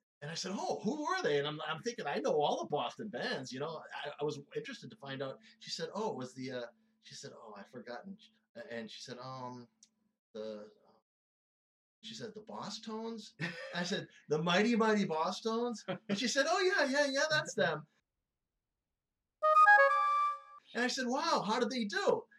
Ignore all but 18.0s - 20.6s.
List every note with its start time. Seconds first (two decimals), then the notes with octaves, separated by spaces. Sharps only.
19.43 D#5
19.55 D#6
19.67 G#5
19.78 C#5
19.90 D6